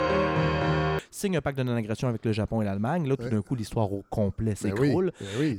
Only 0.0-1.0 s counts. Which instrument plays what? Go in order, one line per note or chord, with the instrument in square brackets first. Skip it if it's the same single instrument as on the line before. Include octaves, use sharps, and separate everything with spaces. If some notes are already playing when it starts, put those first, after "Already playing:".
Already playing: [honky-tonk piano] D#2 D#3 C5 C#5
G3
D#2
D#2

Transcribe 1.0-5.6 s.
signe un pacte de non-agression avec le Japon et l'Allemagne. Là, tout d'un coup, l'histoire au complet Ben s'écroule. ben.